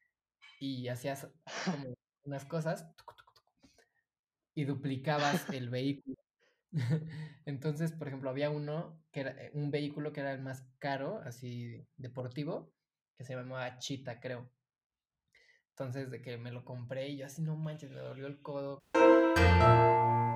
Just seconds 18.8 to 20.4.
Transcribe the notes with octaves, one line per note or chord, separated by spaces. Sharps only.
E4 A#4 C5
F2 A#3 D4 G6
A#2 E5